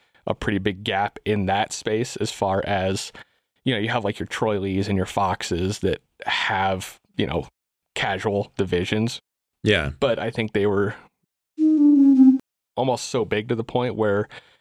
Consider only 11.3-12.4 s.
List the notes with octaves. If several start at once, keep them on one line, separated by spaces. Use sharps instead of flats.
D#4
D4
C#4
C4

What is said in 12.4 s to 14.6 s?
almost so big to the point where